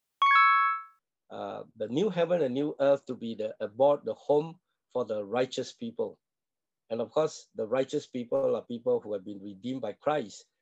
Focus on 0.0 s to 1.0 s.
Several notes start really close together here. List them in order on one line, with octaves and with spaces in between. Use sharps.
C#6 C#7 G#6 E6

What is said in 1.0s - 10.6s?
uh, the new heaven and new earth to be the abode, the home for the righteous people. And of course, the righteous people are people who have been redeemed by Christ